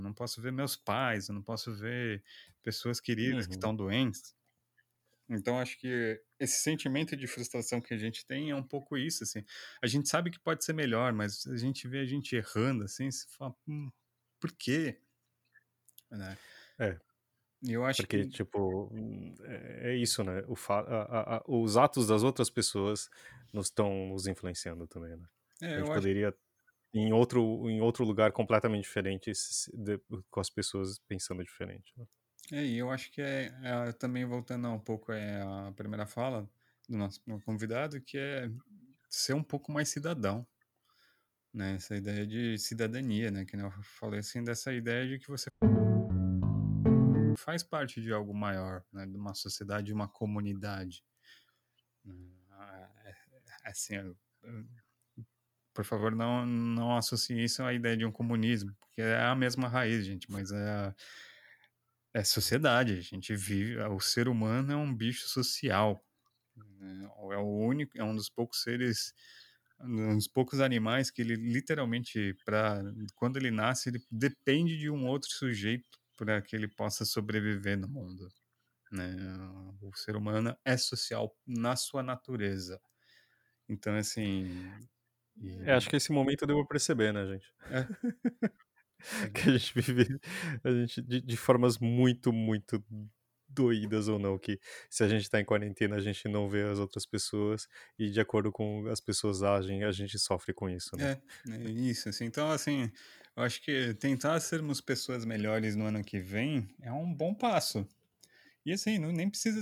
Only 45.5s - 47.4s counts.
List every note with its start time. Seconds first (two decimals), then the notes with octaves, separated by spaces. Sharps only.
45.62 G#2 B2 G#3 A3
45.75 A2 F#3 A3
46.10 F#2
46.43 G#1
46.86 A1 A2 C3 A3
47.13 A2 D3